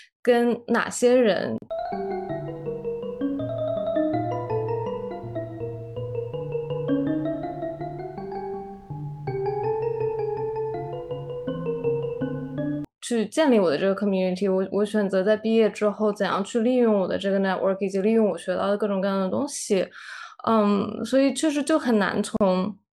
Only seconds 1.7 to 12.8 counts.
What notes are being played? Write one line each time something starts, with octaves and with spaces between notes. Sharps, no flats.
E5
F5
F#5
G3 G4 G5
F#4 F#5
D3 E4 E5
B4
G3 A#4
A#4
G3 B4
C#4 C#5
A#2 D#5
E5
D#5
E5
G3 D#5
E5
D#4 D#5
A#2 F4 F5
B4 B5
A#2 A4 A5
A#4 A#5
G3 B4 B5
F4 F5
A#2
E4 E5
A#2 A#4
A#2 B4
A#4
D3 B4
A#4
D3 B4
C#4 C#5
D3 D#4 D#5
E4 E5
D3 F4 F5
E4 E5
D3 F4 F5
F#4 F#5
G3 G4 G5
G#5
G4 G5
G3
D3
C3 G4 G5
G#4 G#5
C3 A4 A5
A#4 A#5
C3 A4 A5
G#4 G#5
C3 A4 A5
A4 A5
C#3 F4 F5
B4
C#3 B4
B4
E3 C4 C5
A#4
C#3 A#4
B4
D3 C4 C5
D3 D4 D5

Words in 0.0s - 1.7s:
跟哪些人